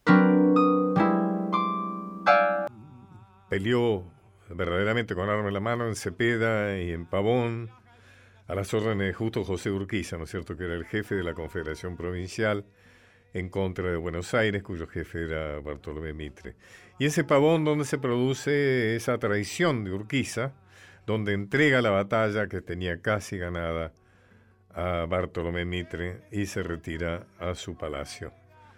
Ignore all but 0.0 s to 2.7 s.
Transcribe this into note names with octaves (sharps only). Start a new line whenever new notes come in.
F#3 C4 D4 A#4 B4
D#6
G3 G#3 E4
C6 D6
D5 F5 F#5 G#5 E6 G6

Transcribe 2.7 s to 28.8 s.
peleó verdaderamente con arma en la mano en Cepeda y en Pavón a las órdenes de justo José Urquiza, ¿no es cierto?, que era el jefe de la Confederación Provincial en contra de Buenos Aires, cuyo jefe era Bartolomé Mitre. Y ese pavón donde se produce esa traición de Urquiza, donde entrega la batalla que tenía casi ganada a Bartolomé Mitre y se retira a su palacio